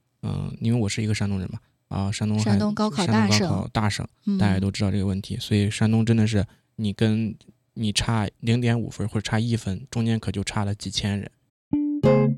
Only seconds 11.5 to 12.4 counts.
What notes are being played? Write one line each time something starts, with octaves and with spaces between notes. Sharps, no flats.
D4
C#3 A3 B3 G#4 C5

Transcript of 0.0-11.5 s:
嗯，因为我是一个山东人嘛，啊，山东山东高考大省，大省，大家都知道这个问题，所以山东真的是你跟你差零点五分或者差一分，中间可就差了几千人，